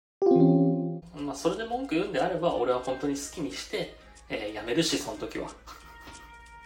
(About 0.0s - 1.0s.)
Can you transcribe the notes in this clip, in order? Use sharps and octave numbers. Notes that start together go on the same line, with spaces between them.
E3 C4 C#4 F4 G4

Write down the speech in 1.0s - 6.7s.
まあそれで文句言うんであれば、俺は本当に好きにして、えー、やめるし、その時は。